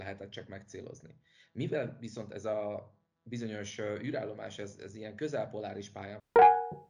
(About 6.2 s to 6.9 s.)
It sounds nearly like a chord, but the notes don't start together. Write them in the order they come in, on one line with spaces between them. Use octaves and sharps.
A#4 F#5 G#5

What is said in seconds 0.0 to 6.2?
lehetett csak megcélozni. Mivel viszont ez a bizonyos űrállomás, ez, ez ilyen közelpoláris pályán